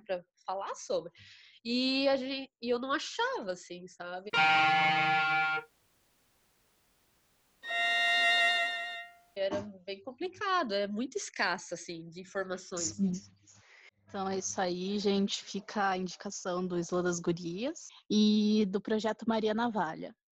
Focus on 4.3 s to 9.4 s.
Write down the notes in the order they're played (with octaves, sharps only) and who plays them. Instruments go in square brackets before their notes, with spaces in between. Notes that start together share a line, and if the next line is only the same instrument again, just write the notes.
[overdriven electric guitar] A#4 G5
[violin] F5 A#6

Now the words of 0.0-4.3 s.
Para falar sobre. E, a gente, e eu não achava, assim, sabe?